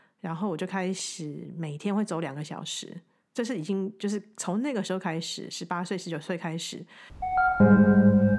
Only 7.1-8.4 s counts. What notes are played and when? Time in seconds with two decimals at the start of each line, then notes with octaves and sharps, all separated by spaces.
7.22 F#5
7.38 F6
7.60 G#2 G3 G#3 C5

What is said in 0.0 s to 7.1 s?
然后我就开始每天会走两个小时，这是已经就是从那个时候开始，十八岁十九岁开始